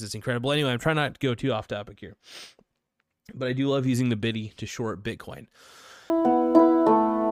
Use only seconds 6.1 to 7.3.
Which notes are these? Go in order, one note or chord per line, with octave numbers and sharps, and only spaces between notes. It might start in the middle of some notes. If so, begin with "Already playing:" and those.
Already playing: E4
B3
E4 B4
A3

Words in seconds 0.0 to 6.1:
It's incredible. Anyway, I'm trying not to go too off topic here, but I do love using the biddy to short Bitcoin.